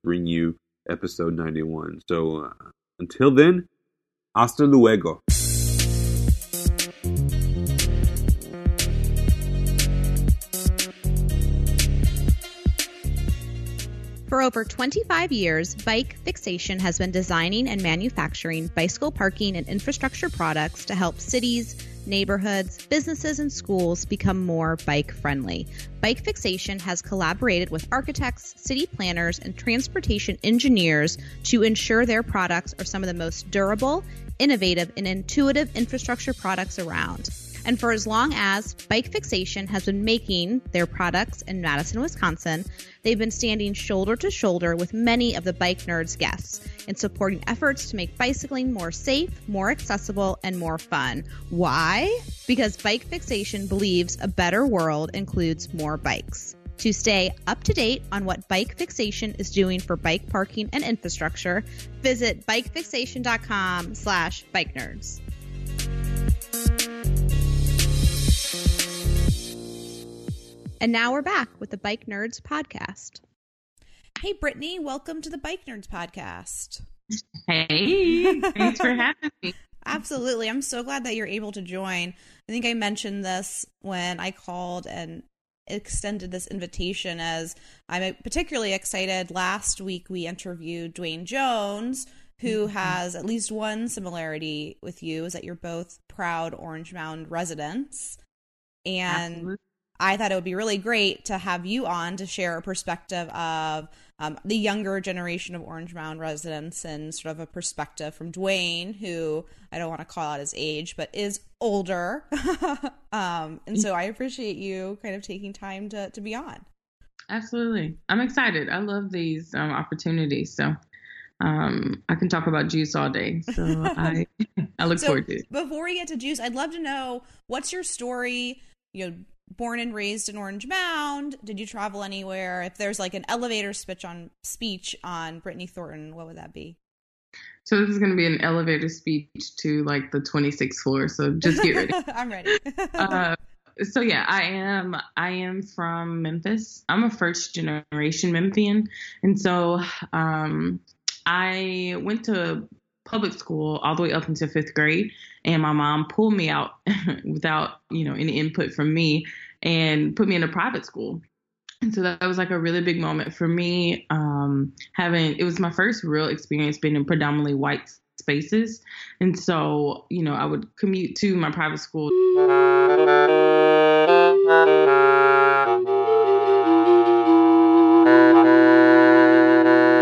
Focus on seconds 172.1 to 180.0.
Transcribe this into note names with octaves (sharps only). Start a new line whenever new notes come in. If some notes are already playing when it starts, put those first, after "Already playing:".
Already playing: F#4
D3
C#3
D3
D#3
D3
D#3
F3 G4
E3
D#3
C#3
A#2 F#4
A#2 G4
A4
G4
G#4
G4
E4
F4
F4
E4
B2
A#2
B2
B2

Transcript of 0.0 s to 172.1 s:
bring you episode 91. So uh, until then, hasta luego. For over 25 years, Bike Fixation has been designing and manufacturing bicycle parking and infrastructure products to help cities, neighborhoods, businesses, and schools become more bike friendly. Bike Fixation has collaborated with architects, city planners, and transportation engineers to ensure their products are some of the most durable, innovative, and intuitive infrastructure products around. And for as long as Bike Fixation has been making their products in Madison, Wisconsin, they've been standing shoulder to shoulder with many of the Bike Nerds guests in supporting efforts to make bicycling more safe, more accessible, and more fun. Why? Because Bike Fixation believes a better world includes more bikes. To stay up to date on what Bike Fixation is doing for bike parking and infrastructure, visit bikefixation.com slash bike nerds. And now we're back with the Bike Nerds podcast. Hey, Britney, welcome to the Bike Nerds podcast. Hey, thanks for having me. Absolutely. I'm so glad that you're able to join. I think I mentioned this when I called and extended this invitation as I'm particularly excited. Last week we interviewed Dwayne Jones, who Mm-hmm. has at least one similarity with you is that you're both proud Orange Mound residents. And Absolutely. I thought it would be really great to have you on to share a perspective of um, the younger generation of Orange Mound residents and sort of a perspective from Dwayne, who I don't want to call out his age, but is older. um, and so I appreciate you kind of taking time to, to be on. Absolutely. I'm excited. I love these um, opportunities. So um, I can talk about juice all day. So I I look So forward to it. before we get to juice, I'd love to know what's your story. You know, born and raised in Orange Mound. Did you travel anywhere? If there's like an elevator speech on speech on Britney Thornton, what would that be? So this is going to be an elevator speech to like the 26th floor. So just get ready. I'm ready. uh, so yeah, I am. I am from Memphis. I'm a first generation Memphian, and so um, I went to public school all the way up until fifth grade, and my mom pulled me out without you know any input from me and put me in a private school. And so that was like a really big moment for me. Um, having it was my first real experience being in predominantly white spaces. And so, you know, I would commute to my private school